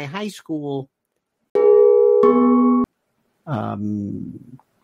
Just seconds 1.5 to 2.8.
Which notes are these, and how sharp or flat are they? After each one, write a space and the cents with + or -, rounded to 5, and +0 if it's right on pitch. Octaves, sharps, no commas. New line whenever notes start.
G#4 +0 B4 -45
B3 +0 G#4 -20 C#6 +5